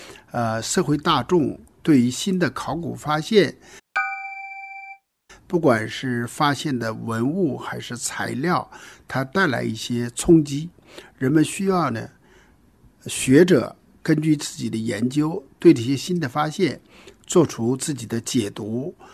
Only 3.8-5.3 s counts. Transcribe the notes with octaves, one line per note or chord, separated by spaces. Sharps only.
G5 D#6 F#6 G6 D7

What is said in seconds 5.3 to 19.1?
不管是发现的文物还是材料，它带来一些冲击。人们需要呢，学者根据自己的研究，对这些新的发现做出自己的解读。